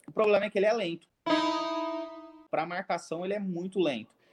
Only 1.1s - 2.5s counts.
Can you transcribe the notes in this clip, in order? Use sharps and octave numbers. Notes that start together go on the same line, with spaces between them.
D#4 E4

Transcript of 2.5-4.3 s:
Para marcação, ele é muito lento.